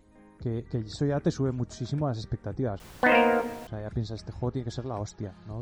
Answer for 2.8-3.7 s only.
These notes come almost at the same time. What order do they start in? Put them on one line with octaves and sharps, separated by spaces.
B3 D#4 C5 A#3 A#4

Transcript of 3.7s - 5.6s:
O sea, ya piensas, este juego tiene que ser la hostia, ¿no?